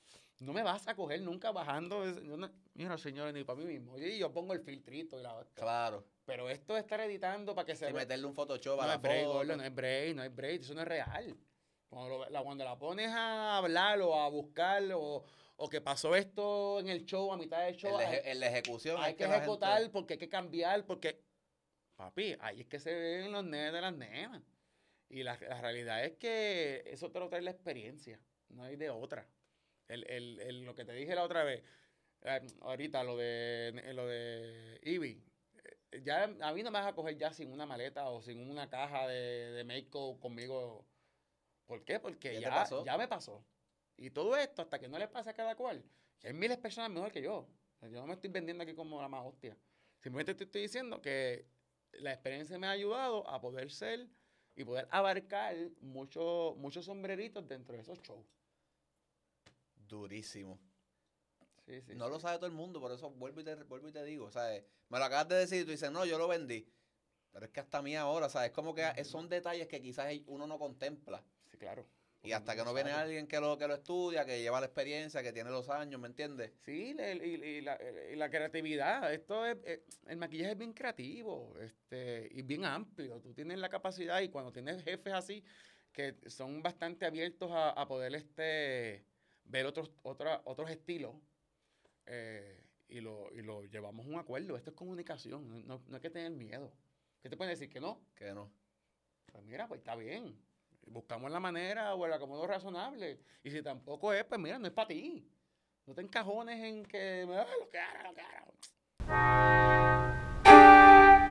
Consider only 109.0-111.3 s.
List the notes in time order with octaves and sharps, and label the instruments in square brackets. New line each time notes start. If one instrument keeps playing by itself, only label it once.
[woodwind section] G#2 B2 D#4
[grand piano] D4 G#4 A5 [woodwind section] G4 [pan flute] G5